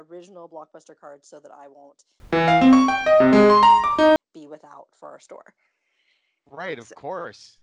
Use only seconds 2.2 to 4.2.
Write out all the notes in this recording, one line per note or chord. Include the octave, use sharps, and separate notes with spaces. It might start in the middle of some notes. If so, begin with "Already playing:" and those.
E3
F5
C4
C#6
G5
D#5
C3
G#3
C6
A#5
D6
D#4